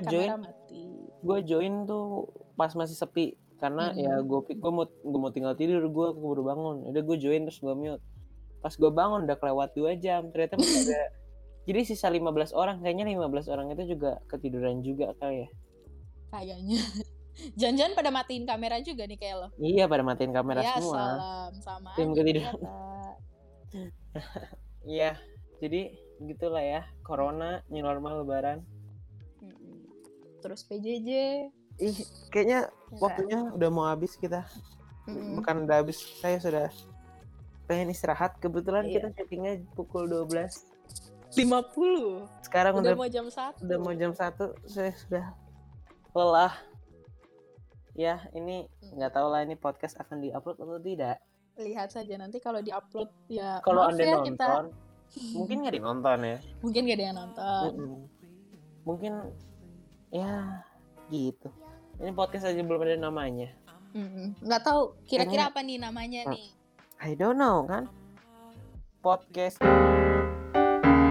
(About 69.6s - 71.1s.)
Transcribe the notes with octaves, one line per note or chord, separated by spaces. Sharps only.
D#2 G3 G#3 C4
D4 G4 F#5
D#2 C#3